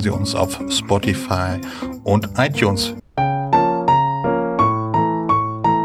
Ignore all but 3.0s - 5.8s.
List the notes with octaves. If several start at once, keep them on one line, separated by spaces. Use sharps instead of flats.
C#3 G5
F3 A#3 C#4 A5
C#3 A#5
F3 A#3 C#4
A2 C#6
E3 A3 A#5
A2 C#6
E3 A3 A#5